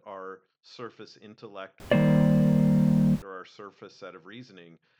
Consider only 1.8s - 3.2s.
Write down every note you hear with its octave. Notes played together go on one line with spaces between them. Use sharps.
D#3 G3 A#3 C5 D5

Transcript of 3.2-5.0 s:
or our surface set of reasoning.